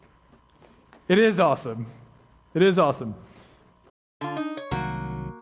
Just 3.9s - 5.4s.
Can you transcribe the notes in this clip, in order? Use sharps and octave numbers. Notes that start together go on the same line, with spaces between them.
D3 F4
D#4
C#5
C2 D#3 F#3 A#3 F#4